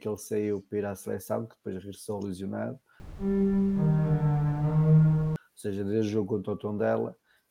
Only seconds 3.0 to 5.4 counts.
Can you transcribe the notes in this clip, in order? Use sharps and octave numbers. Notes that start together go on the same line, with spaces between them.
G3
D#3
D3
D#3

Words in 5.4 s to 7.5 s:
ou seja, desde o jogo contra o Tondela,